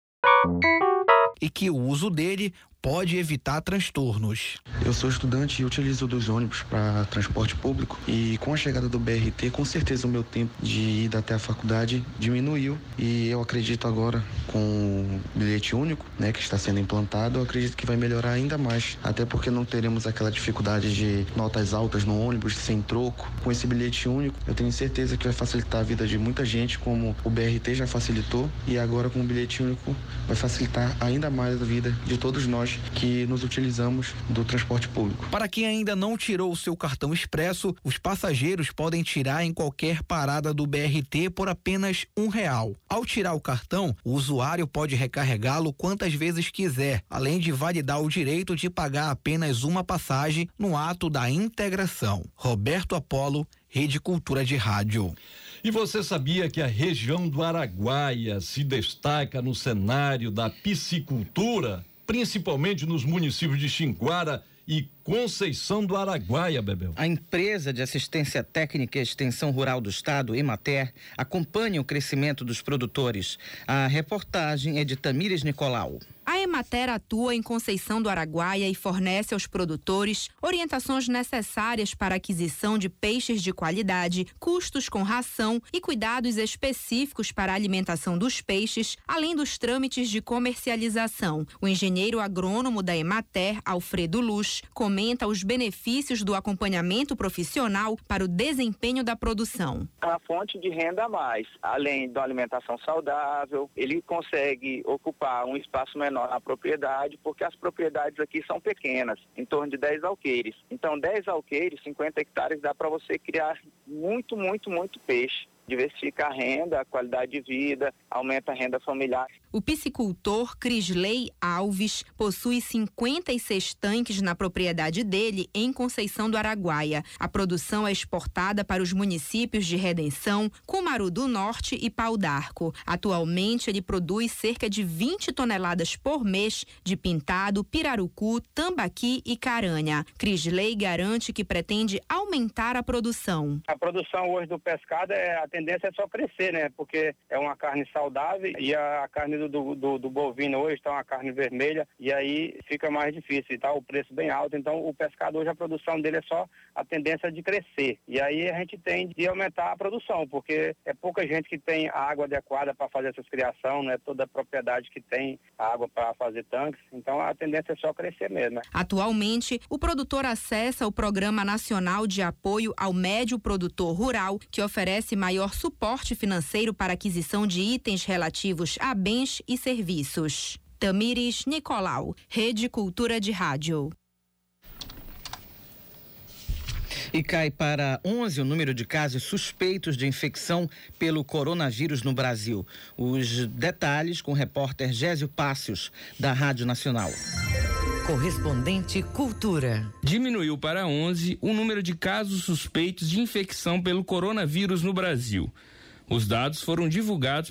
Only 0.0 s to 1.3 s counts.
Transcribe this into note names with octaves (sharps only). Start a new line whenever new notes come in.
B4 C#5 A#5 C#6 D6
F2
E4 B6 C#7
F#4 G4
A#4 C#5 E5 A#5 B5 D#6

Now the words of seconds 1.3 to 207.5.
e que o uso dele pode evitar transtornos. Eu sou estudante e utilizo dos ônibus para transporte público. E com a chegada do BRT, com certeza o meu tempo de ida até a faculdade diminuiu. E eu acredito agora com o bilhete único, né, que está sendo implantado, eu acredito que vai melhorar ainda mais, até porque não teremos aquela dificuldade de notas altas no ônibus sem troco. Com esse bilhete único, eu tenho certeza que vai facilitar a vida de muita gente, como o BRT já facilitou. E agora com o bilhete único vai facilitar ainda mais a vida de todos nós que nos utilizamos do transporte público. Para quem ainda não tirou o seu cartão expresso, os passageiros podem tirar em qualquer parada do BRT por apenas um real. Ao tirar o cartão, o usuário pode recarregá-lo quantas vezes quiser, além de validar o direito de pagar apenas uma passagem no ato da integração. Roberto Apolo, Rede Cultura de Rádio. E você sabia que a região do Araguaia se destaca no cenário da piscicultura? Principalmente nos municípios de Xinguara e Conceição do Araguaia, Bebel. A empresa de assistência técnica e extensão rural do estado, Emater, acompanha o crescimento dos produtores. A reportagem é de Tamires Nicolau. A Emater atua em Conceição do Araguaia e fornece aos produtores orientações necessárias para a aquisição de peixes de qualidade, custos com ração e cuidados específicos para a alimentação dos peixes, além dos trâmites de comercialização. O engenheiro agrônomo da Emater, Alfredo Luz, comenta os benefícios do acompanhamento profissional para o desempenho da produção. A fonte de renda a mais, além da alimentação saudável, ele consegue ocupar um espaço menor menor na propriedade, porque as propriedades aqui são pequenas, em torno de 10 alqueires. Então, 10 alqueires, 50 hectares, dá para você criar muito, muito, muito peixe diversifica a renda, a qualidade de vida, aumenta a renda familiar. O piscicultor Crisley Alves possui 56 tanques na propriedade dele em Conceição do Araguaia. A produção é exportada para os municípios de Redenção, Cumaru do Norte e Pau d'Arco. Atualmente, ele produz cerca de 20 toneladas por mês de pintado, pirarucu, tambaqui e caranha. Crisley garante que pretende aumentar a produção. A produção hoje do pescado é a tendência é só crescer, né? Porque é uma carne saudável e a carne do, do, do bovino hoje está uma carne vermelha e aí fica mais difícil, está o preço bem alto. Então o pescado hoje a produção dele é só a tendência de crescer. E aí a gente tem de aumentar a produção, porque é pouca gente que tem água adequada para fazer essas criação, não é toda a propriedade que tem água para fazer tanques. Então a tendência é só crescer mesmo. Né? Atualmente, o produtor acessa o Programa Nacional de Apoio ao Médio Produtor Rural, que oferece maior suporte financeiro para aquisição de itens relativos a bens e serviços. Tamires Nicolau, Rede Cultura de Rádio. E cai para 11 o número de casos suspeitos de infecção pelo coronavírus no Brasil. Os detalhes com o repórter Gésio Pácios, da Rádio Nacional. Correspondente Cultura. Diminuiu para 11 o número de casos suspeitos de infecção pelo coronavírus no Brasil. Os dados foram divulgados